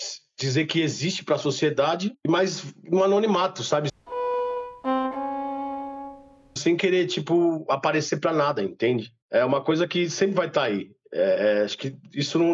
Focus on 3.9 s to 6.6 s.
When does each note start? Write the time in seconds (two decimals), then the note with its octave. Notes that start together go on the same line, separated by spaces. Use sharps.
4.09 B4
4.85 C4
5.14 C#4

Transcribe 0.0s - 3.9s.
dizer que existe para a sociedade, mas no anonimato, sabe?